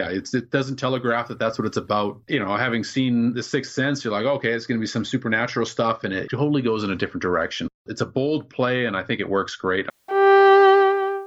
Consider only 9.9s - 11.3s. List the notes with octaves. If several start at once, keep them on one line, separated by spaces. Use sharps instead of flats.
G4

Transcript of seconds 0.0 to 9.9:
Yeah, it's it doesn't telegraph that that's what it's about. You know, having seen The Sixth Sense, you're like, okay, it's going to be some supernatural stuff, and it totally goes in a different direction. It's a bold play, and I think it works great.